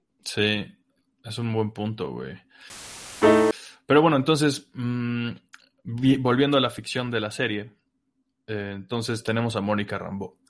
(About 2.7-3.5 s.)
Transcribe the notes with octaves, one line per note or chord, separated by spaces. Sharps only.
A2 A3 D#4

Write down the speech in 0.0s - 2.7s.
Sí, es un buen punto, güey.